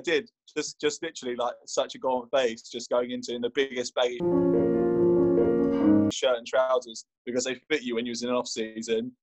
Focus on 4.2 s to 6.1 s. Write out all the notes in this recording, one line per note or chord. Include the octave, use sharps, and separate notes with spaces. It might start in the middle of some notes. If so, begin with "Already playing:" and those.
Already playing: F3 F4
C#4
A#3
F4
F3
C#4
A#3
C#4
G#2